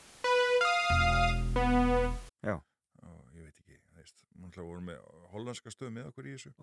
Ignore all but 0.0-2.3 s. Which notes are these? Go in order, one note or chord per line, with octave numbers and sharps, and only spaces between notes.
B4
F5 D#6
E1
B3